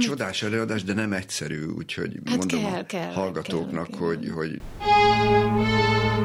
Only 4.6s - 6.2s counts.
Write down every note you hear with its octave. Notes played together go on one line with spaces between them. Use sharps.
A2 G#3 G#4
A4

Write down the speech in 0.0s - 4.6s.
Csodás előadás, de nem egyszerű, úgyhogy hát mondom kell, a kell, hallgatóknak, kell, hogy, hogy